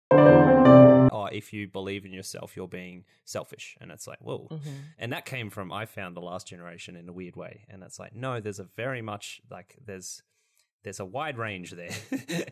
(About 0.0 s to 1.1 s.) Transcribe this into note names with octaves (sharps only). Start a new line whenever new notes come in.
D3 C5
D5
E2 C5
C4
C3 D5
C3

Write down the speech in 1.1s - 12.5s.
Oh, if you believe in yourself, you're being selfish. And it's like, whoa. Mm-hmm. And that came from, I found the last generation in a weird way. And it's like, no, there's a very much like, there's, there's a wide range there.